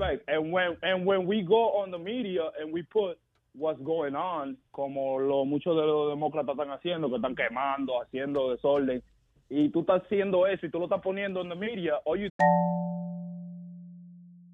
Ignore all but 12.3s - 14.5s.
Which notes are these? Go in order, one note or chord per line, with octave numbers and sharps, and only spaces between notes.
F3 D5 F#5 A5 A#6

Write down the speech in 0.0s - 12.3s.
respect. And when and when we go on the media and we put what's going on, como lo muchos de los demócratas están haciendo, que están quemando, haciendo desorden, y tú estás haciendo eso y tú lo estás poniendo en the media, all you're